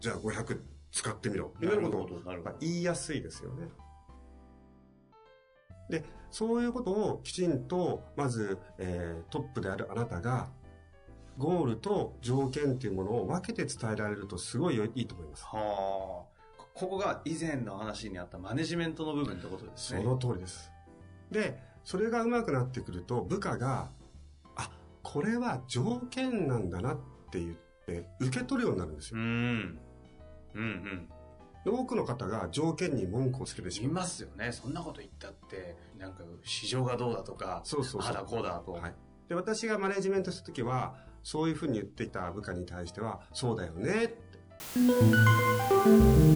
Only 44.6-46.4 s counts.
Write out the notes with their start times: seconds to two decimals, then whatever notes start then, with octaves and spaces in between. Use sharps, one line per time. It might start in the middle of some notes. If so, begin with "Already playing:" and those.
44.76 B3
44.89 B4
45.01 A2
45.13 F#6
45.27 C6
45.39 B4
45.60 G5
45.71 G4
45.85 A3
46.00 C2
46.17 D#3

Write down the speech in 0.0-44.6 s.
じゃあ500 使ってみろ。みたいなことをなるほどなるほどまあ言いやすいですよね。で、そういうことをきちんと、まず、えートップであるあなたが、ゴールと条件っていうものを分けて伝えられるとすごいいいと思います。はあ。こここが以前の話にあったマネジメントの部分ってことですね。その通りです。で、それが上手くなってくると、部下が、あ、これは条件なんだなって言って、受け取るようになるんですよ。うん。うんうん。で多くの方が条件に文句をつけてしいまう。ますよね。そんなこと言ったって、なんか市場がどうだとか、そうそうそうあだこうだと。はい。で、私がマネジメントした時は、そういうふうに言っていた部下に対しては、そうだよねって。